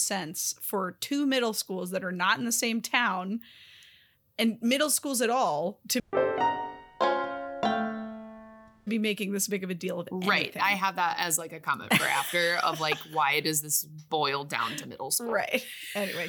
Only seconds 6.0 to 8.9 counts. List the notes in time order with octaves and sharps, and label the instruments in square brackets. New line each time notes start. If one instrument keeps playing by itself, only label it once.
[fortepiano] G4 A4 C5
F#5 A#5
[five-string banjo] C#4 F4 C5
[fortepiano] A3 [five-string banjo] F5 G5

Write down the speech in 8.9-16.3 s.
be making this big of a deal of it. right. I have that as like a comment for after of like why does this boil down to middle school? right. Anyway,